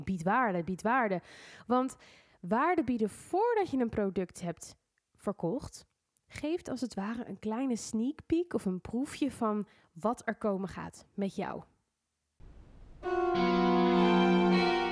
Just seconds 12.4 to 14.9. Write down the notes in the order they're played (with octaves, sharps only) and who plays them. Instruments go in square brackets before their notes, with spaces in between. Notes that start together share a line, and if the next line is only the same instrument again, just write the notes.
[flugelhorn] F4 [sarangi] F#4
[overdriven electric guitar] F#3 [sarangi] B3
[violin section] A4 G5
F#4 G4 A#4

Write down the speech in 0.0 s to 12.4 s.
Bied waarde, bied waarde. Want waarde bieden voordat je een product hebt verkocht, geeft als het ware een kleine sneak peek of een proefje van wat er komen gaat met jou.